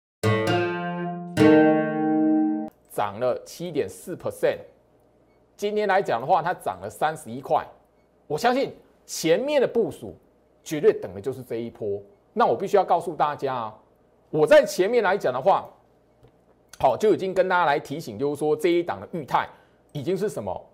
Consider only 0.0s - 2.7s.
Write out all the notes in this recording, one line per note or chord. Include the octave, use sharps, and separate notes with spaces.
A2
F3
D#3 A3